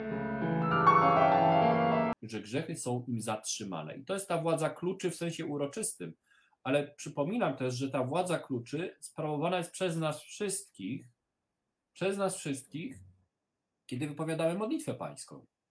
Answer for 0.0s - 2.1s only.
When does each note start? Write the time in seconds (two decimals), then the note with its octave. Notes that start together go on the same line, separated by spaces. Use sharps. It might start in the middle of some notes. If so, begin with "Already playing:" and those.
Already playing: C#2 A3
0.11 C#3
0.41 E3
0.62 E6
0.71 G2 D6 F6
0.87 C#6 E6
1.01 C#4 F5
1.16 E5 G5
1.32 E3 F5 A5
1.51 F5
1.62 A#3
1.71 F5
1.92 E5